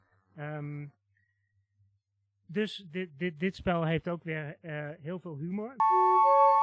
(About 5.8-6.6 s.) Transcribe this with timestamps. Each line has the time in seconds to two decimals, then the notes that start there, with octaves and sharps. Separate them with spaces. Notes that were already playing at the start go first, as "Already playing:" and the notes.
Already playing: A5 C#6
5.89 F#4
6.22 C#5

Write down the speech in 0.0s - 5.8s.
Um, dus dit, dit, dit spel heeft ook weer heel veel humor.